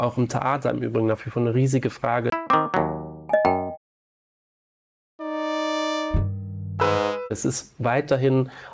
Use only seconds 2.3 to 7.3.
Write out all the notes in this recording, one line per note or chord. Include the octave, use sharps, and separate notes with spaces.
E4
D#3 C4 D6
D#2 F#3
D#5 G#5
F#2 G5
D#4 D5
G2 D#3
G#2 G#3 B4 E6